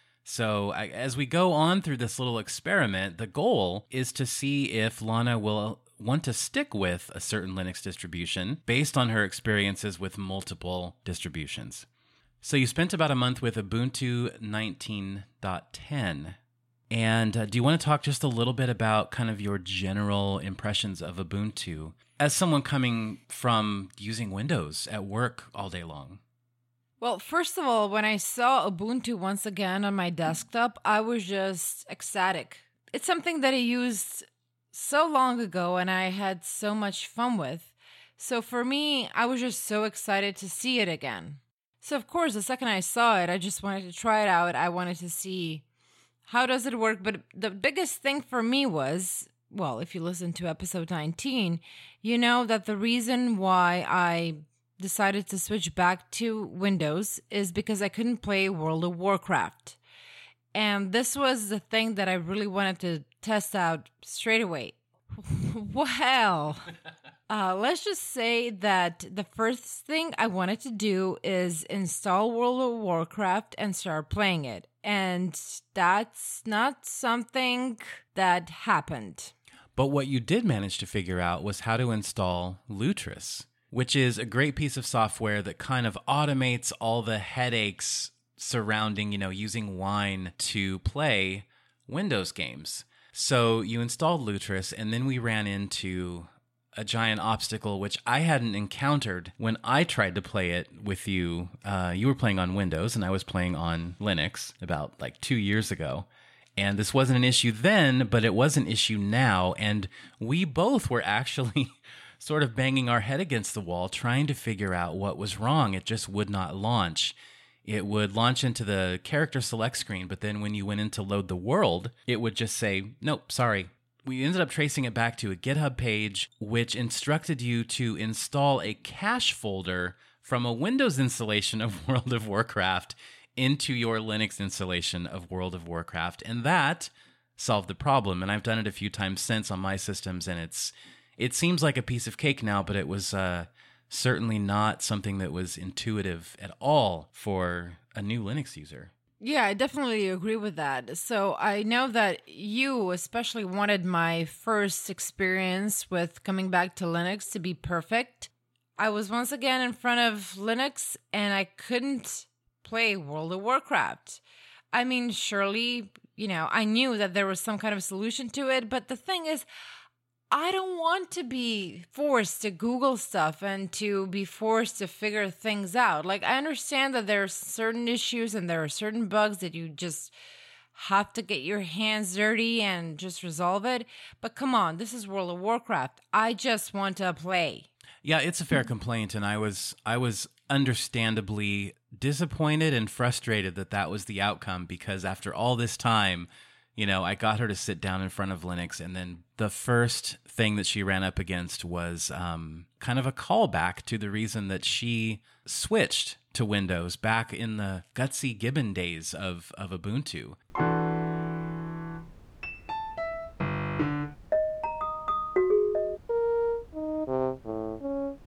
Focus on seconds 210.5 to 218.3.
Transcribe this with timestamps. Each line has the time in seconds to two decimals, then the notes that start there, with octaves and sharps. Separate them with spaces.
210.55 E3 D4 F#4 A4 C6
212.43 E7
212.69 A5
212.97 E5
213.40 G1
213.79 D3
214.32 D#5
214.63 A#5
214.81 D#6
215.08 D#6
215.36 F#4
215.50 G#4
215.75 D#5
216.10 A#4
216.74 D#4
217.07 C3
217.45 A2
217.81 C#4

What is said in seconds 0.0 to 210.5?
So, as we go on through this little experiment, the goal is to see if Lana will want to stick with a certain Linux distribution based on her experiences with multiple distributions. So, you spent about a month with Ubuntu 19.10. And uh, do you want to talk just a little bit about kind of your general impressions of Ubuntu as someone coming from using Windows at work all day long? Well, first of all, when I saw Ubuntu once again on my desktop, I was just ecstatic. It's something that I used so long ago and I had so much fun with. So for me, I was just so excited to see it again. So, of course, the second I saw it, I just wanted to try it out. I wanted to see how does it work? But the biggest thing for me was well, if you listen to episode 19, you know that the reason why I decided to switch back to Windows is because I couldn't play World of Warcraft. And this was the thing that I really wanted to test out straight away. well, uh, let's just say that the first thing I wanted to do is install World of Warcraft and start playing it. And that's not something that happened. But what you did manage to figure out was how to install Lutris, which is a great piece of software that kind of automates all the headaches surrounding, you know, using wine to play Windows games. So you installed Lutris, and then we ran into a giant obstacle which I hadn't encountered when I tried to play it with you. Uh, you were playing on Windows and I was playing on Linux about like two years ago. And this wasn't an issue then, but it was an issue now. And we both were actually sort of banging our head against the wall trying to figure out what was wrong. It just would not launch. It would launch into the character select screen, but then when you went in to load the world, it would just say, nope, sorry, we ended up tracing it back to a GitHub page, which instructed you to install a cache folder from a Windows installation of World of Warcraft into your Linux installation of World of Warcraft. And that solved the problem. And I've done it a few times since on my systems, and it's it seems like a piece of cake now, but it was uh, certainly not something that was intuitive at all for a new Linux user. Yeah, I definitely agree with that. So I know that you especially wanted my first experience with coming back to Linux to be perfect. I was once again in front of Linux and I couldn't play World of Warcraft. I mean, surely, you know, I knew that there was some kind of solution to it, but the thing is, I don't want to be forced to Google stuff and to be forced to figure things out. Like, I understand that there are certain issues and there are certain bugs that you just have to get your hands dirty and just resolve it. But come on, this is World of Warcraft. I just want to play. Yeah, it's a fair complaint, and I was I was understandably disappointed and frustrated that that was the outcome because after all this time, you know, I got her to sit down in front of Linux, and then the first thing that she ran up against was um, kind of a callback to the reason that she switched to Windows back in the gutsy Gibbon days of, of Ubuntu.